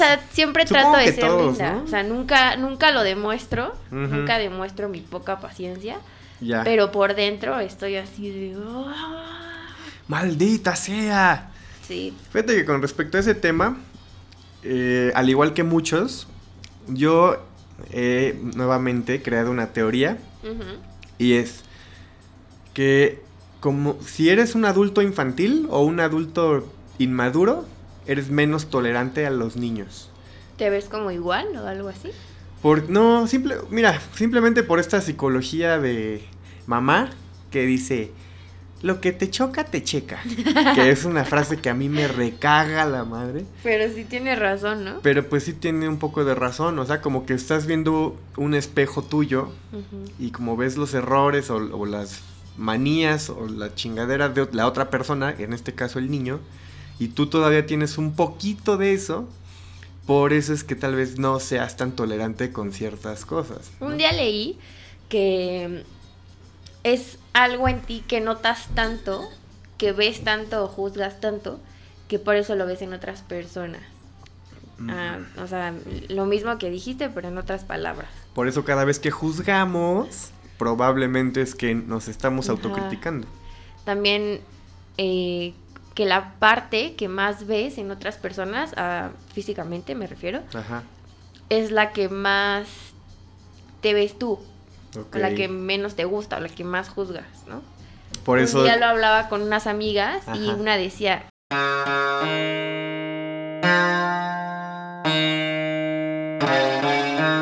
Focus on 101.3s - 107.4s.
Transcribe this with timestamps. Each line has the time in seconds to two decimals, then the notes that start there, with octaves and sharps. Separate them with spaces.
101.51 C#3
101.86 C#3
102.21 D#3
103.63 F3
105.05 D#3
106.40 C#3
106.46 C3
106.82 C#3
107.18 D#3